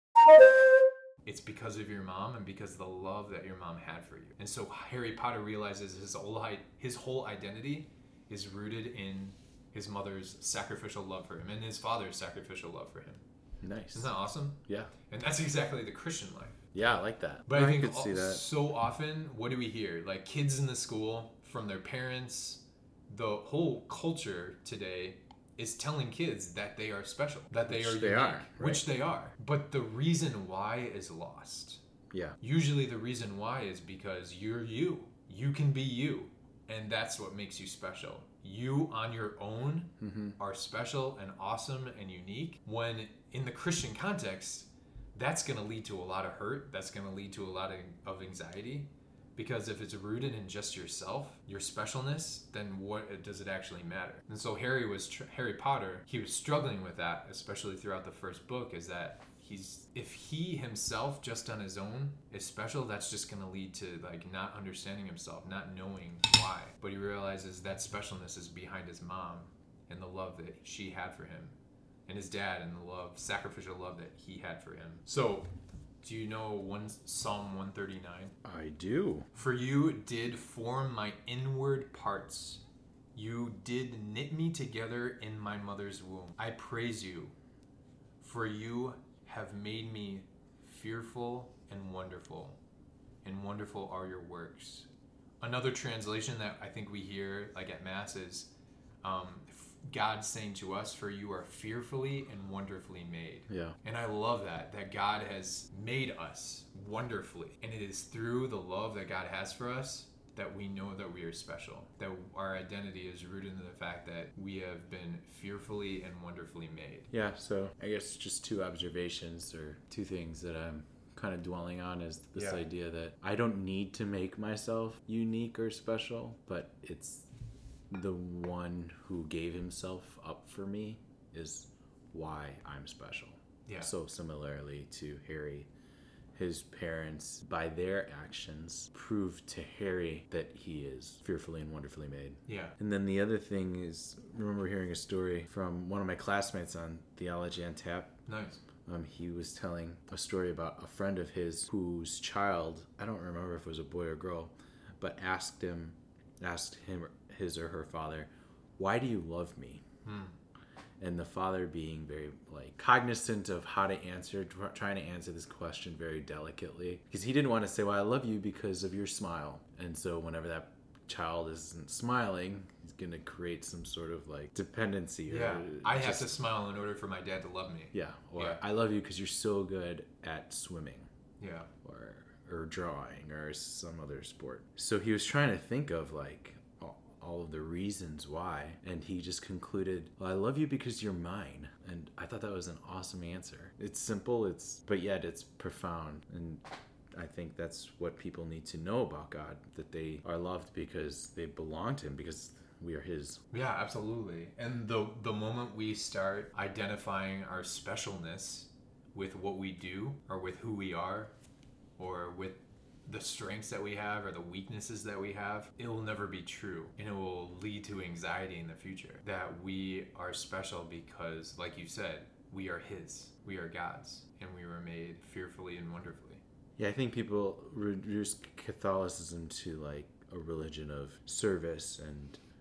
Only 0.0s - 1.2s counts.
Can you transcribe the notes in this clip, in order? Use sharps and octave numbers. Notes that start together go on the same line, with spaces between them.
A#5
D#5
C5